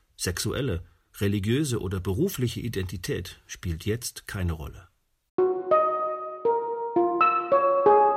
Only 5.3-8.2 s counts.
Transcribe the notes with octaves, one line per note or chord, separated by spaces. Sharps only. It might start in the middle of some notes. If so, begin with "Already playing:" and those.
F#4
D#5
A#4
F4
E6
C#5
G#4